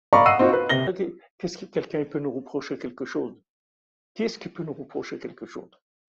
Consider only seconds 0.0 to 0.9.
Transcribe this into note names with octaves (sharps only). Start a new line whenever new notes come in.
D5 D#5 F5 A#5 B5 C#6
D#5 F#5 E6 C7 D#7
C4 D#4 F4 F#4
B4
C3 A#6 G7